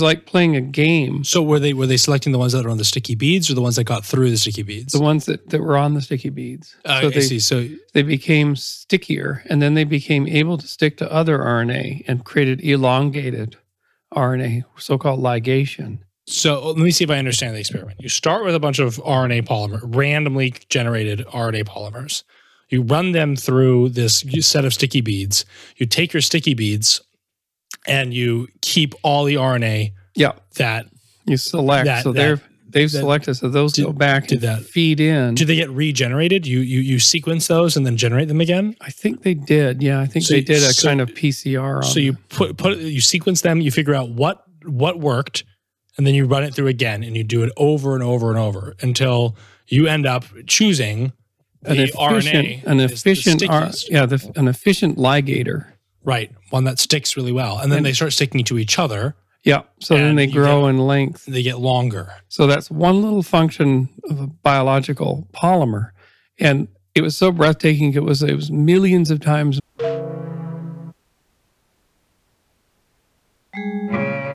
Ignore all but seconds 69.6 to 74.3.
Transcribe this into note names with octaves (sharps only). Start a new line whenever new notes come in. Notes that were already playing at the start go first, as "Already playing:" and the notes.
C#3 E3 A#4 E5
G3 G#3 G#4
A#2 C#3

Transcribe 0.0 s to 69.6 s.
like playing a game. so were they were they selecting the ones that are on the sticky beads or the ones that got through the sticky beads? The ones that, that were on the sticky beads. Uh, so I see. So they became stickier and then they became able to stick to other RNA and created elongated RNA, so called ligation. So uh, let me see if I understand the experiment. You start with a bunch of RNA polymer, randomly generated RNA polymers. You run them through this set of sticky beads. You take your sticky beads and you keep all the RNA Yeah. that You select. That- so that- they're they've that- selected. So those did- go back did that- feed in. do they get regenerated? You you you sequence those and then generate them again. I think they did. Yeah, I think So they did a so- kind of PCR on So you them. put put you sequence them. You figure out what what worked, and then you run it through again, and you do it over and over and over until you end up choosing an the efficient, RNA an efficient, R- yeah, the, an efficient ligator. Right. One that sticks really well. And then And- they start sticking to each other. Yeah. So then they grow in length. They get longer. So that's one little function of a biological polymer, and it was so breathtaking. It was it was millions of times